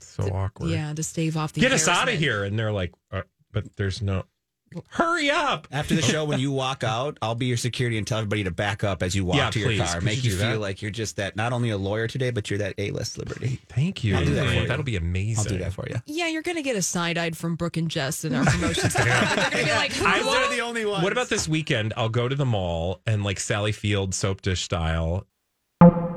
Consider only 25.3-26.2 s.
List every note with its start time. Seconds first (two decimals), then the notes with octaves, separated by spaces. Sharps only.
25.81 F3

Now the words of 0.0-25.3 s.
So awkward. Yeah, to stave off the Get us out of here. And they're like, uh, but there's no. Hurry up. After the show, when you walk out, I'll be your security and tell everybody to back up as you walk Yeah, to your please. car. Could Make you you feel that? like you're just that not only a lawyer today, but you're that A list liberty. Thank you. I'll do that for you. That'll be amazing. I'll do that for you. Yeah, you're going to get a side eyed from Brooke and Jess in our promotions. They're going to be like, who I- are they're the only one. What about this weekend? I'll go to the mall and like Sally Field soap dish style.